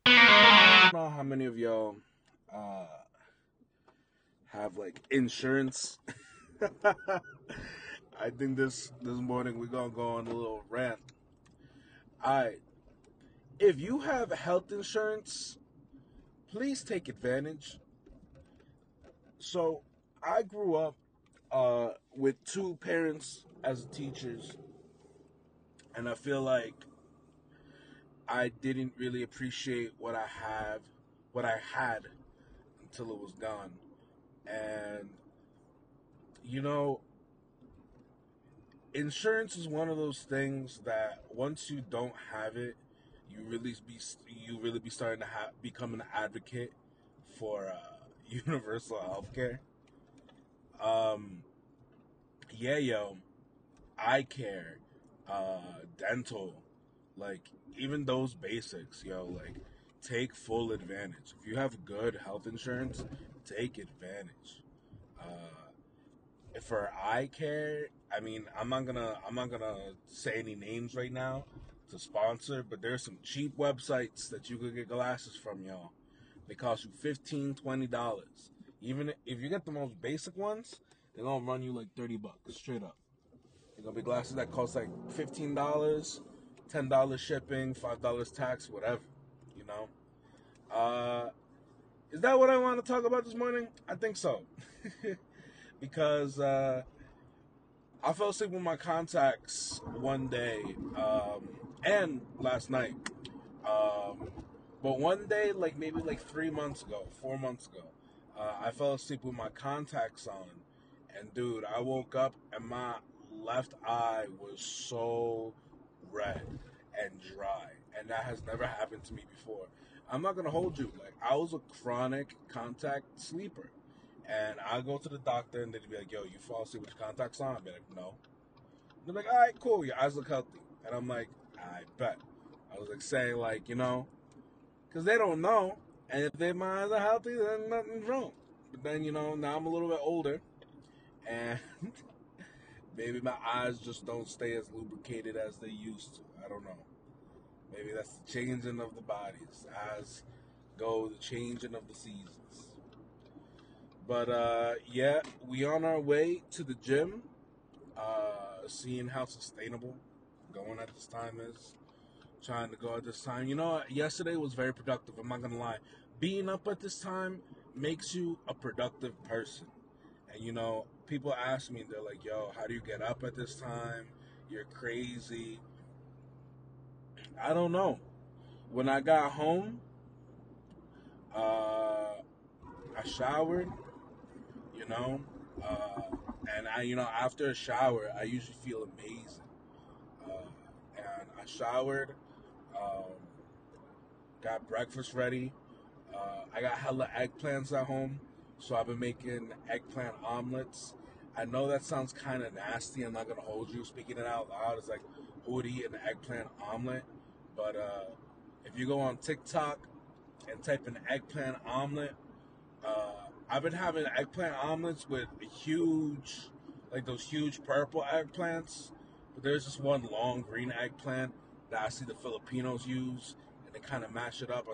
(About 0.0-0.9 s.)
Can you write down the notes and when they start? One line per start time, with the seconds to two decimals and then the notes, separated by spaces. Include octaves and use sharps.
0.07 B3
0.17 A#3
0.28 G#3
0.43 A#3
0.50 G#3
0.57 F#3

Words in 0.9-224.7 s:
know how many of y'all uh, have like insurance. I think this this morning we're gonna go on a little rant. Alright. If you have health insurance, please take advantage. So I grew up uh, with two parents as teachers, and I feel like I didn't really appreciate what I have, what I had, until it was gone. And you know, insurance is one of those things that once you don't have it, you really be you really be starting to have, become an advocate for uh, universal healthcare. Um, yeah, yo, eye care, uh, dental, like even those basics, yo, like take full advantage. If you have good health insurance, take advantage. Uh, for eye care, I mean, I'm not gonna I'm not gonna say any names right now to sponsor, but there's some cheap websites that you could get glasses from, y'all. They cost you 15 dollars. Even if you get the most basic ones, they're gonna run you like 30 bucks straight up. They're gonna be glasses that cost like 15 dollars, 10 dollars shipping, five dollars tax, whatever. You know. Uh, is that what I want to talk about this morning? I think so. because uh, I fell asleep with my contacts one day um, and last night. Um, but one day, like maybe like three months ago, four months ago, uh, I fell asleep with my contacts on. And dude, I woke up and my left eye was so red and dry. And that has never happened to me before. I'm not going to hold you. Like, I was a chronic contact sleeper. And I go to the doctor and they'd be like, yo, you fall asleep with your contacts on? I'd be like, no. And they're like, all right, cool. Your eyes look healthy. And I'm like, I bet. I was like saying, like, you know, because they don't know. And if their eyes are healthy, then nothing's wrong. But then, you know, now I'm a little bit older. And maybe my eyes just don't stay as lubricated as they used to. I don't know. Maybe that's the changing of the bodies as go the changing of the seasons. But uh, yeah, we on our way to the gym, uh, seeing how sustainable going at this time is. Trying to go at this time. You know, yesterday was very productive. I'm not gonna lie. Being up at this time makes you a productive person. And you know, people ask me, they're like, "Yo, how do you get up at this time? You're crazy." I don't know. When I got home, uh, I showered you know. Uh, and I, you know, after a shower, I usually feel amazing. Uh, and I showered, um, got breakfast ready. Uh, I got hella eggplants at home, so I've been making eggplant omelets. I know that sounds kind of nasty. I'm not gonna hold you. Speaking it out loud, it's like who would eat an eggplant omelet? But uh, if you go on TikTok and type in eggplant omelet, uh, I've been having eggplant omelets with huge, like those huge purple eggplants. But there's this one long green eggplant that I see the Filipinos use, and they kind of mash it up. I